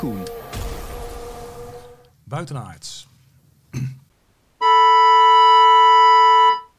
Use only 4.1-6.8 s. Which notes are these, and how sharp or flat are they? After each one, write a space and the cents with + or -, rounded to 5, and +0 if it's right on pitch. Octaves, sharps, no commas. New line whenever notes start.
A4 +0 B5 +0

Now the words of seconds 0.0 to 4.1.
Koen. Buitenaards.